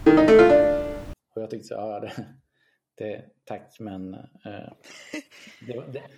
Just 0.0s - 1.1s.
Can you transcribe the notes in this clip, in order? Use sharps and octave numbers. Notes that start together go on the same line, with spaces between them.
D#3
D#4
A3
F4
D4